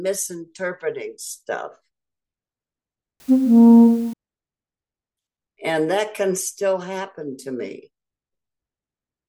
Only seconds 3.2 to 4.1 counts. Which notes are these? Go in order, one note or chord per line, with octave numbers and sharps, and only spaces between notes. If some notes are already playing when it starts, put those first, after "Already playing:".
C4
A#3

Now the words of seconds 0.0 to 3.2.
misinterpreting stuff.